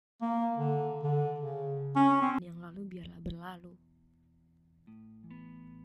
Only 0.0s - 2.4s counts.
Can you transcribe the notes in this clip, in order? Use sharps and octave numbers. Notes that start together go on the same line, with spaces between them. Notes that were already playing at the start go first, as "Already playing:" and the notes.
A#3
D3
D3
C#3
C#4
C4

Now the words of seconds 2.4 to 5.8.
yang lalu biarlah berlalu.